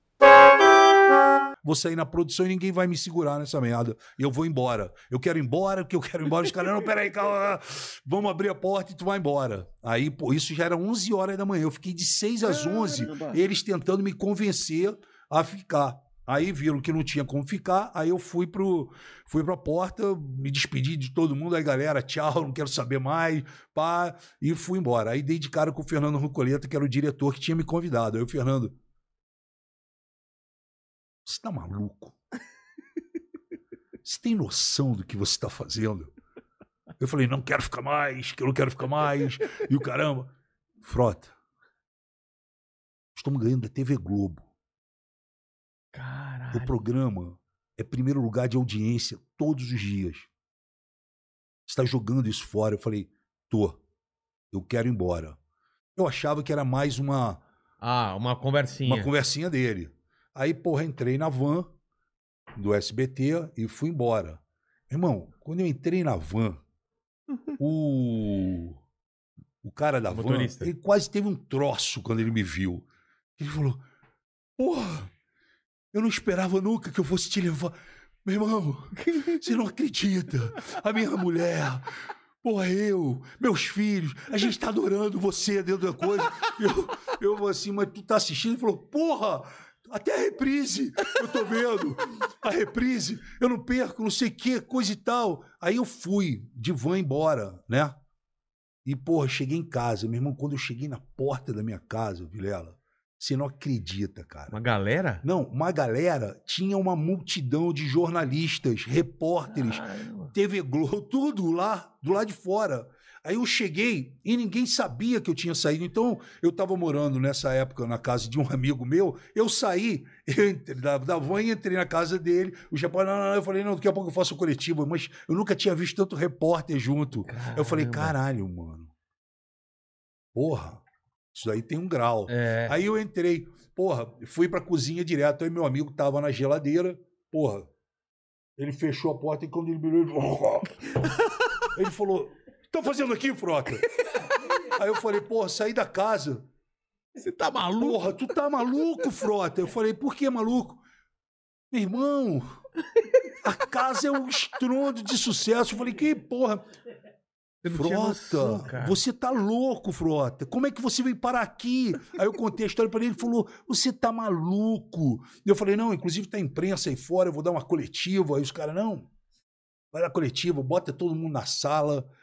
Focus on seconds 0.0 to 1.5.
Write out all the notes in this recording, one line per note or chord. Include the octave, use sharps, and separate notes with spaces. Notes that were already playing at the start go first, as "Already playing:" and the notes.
C#4 G#4 C5 C#5
E4 G4 D6 G6
C#4